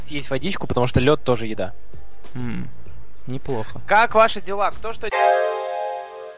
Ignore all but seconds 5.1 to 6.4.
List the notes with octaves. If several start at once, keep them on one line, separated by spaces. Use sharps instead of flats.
G4 A4 C5 D#5 F5 G#5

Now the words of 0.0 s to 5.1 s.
съесть водичку, потому что лед тоже еда. Неплохо. Как ваши дела? Кто что